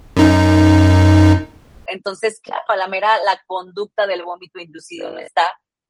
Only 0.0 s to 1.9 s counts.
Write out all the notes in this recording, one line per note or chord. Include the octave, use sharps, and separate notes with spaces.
F#2 D#4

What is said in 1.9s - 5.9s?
Entonces, claro, a la mera la conducta del vómito inducido no está,